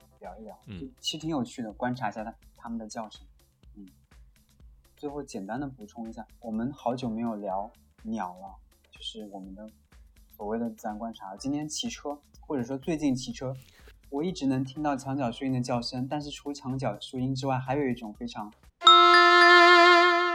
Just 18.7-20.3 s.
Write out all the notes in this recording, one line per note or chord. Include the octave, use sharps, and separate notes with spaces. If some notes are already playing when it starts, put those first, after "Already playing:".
F4 E6
A6
A6